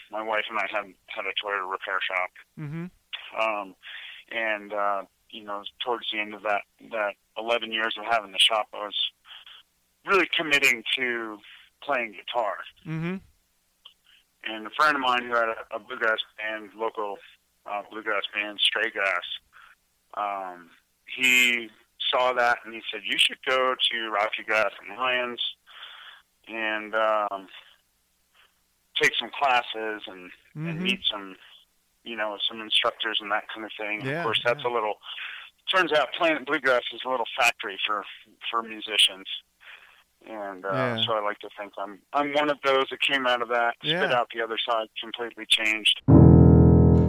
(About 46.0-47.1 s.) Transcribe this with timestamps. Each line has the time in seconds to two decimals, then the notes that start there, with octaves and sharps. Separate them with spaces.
46.08 E1 C#3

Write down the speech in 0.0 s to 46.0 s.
My wife and I had had a Toyota repair shop, Mm-hmm. Um, and uh, you know, towards the end of that that 11 years of having the shop, I was really committing to playing guitar. Mm-hmm. And a friend of mine who had a, a bluegrass band, local uh, bluegrass band, Stray Grass, um, he saw that and he said, "You should go to Rocky Grass and Lyons and um, take some classes and, and Mhm. meet some, you know, some instructors and that kind of thing." Yeah, of course, that's yeah. a little. Turns out, playing bluegrass is a little factory for for musicians. And uh, Yeah. so I like to think I'm I'm one of those that came out of that, spit out the other side, completely changed,